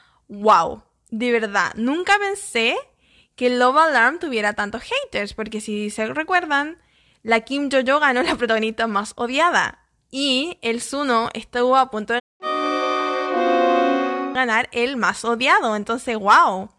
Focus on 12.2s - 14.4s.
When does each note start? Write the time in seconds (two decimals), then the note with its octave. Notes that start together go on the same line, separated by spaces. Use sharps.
12.43 D4 F#4 C5 D#5 D6
13.33 B3 C#4 F4 C5 D#6